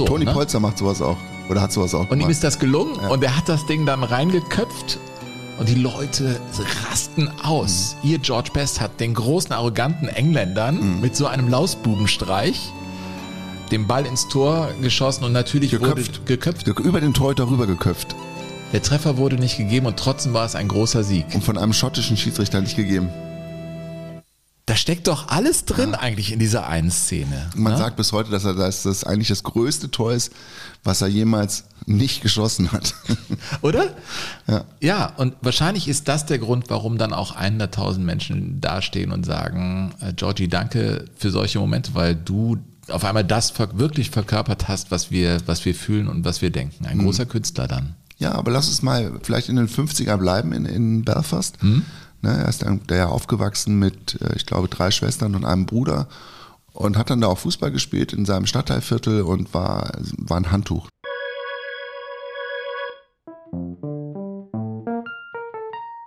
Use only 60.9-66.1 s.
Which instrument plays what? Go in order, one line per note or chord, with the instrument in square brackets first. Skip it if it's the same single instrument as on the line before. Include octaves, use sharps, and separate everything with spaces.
[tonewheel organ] B4 C#5 G#6
[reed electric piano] E4
F2
D3
G3
A2
A#3
F6
A#4
A4
A#5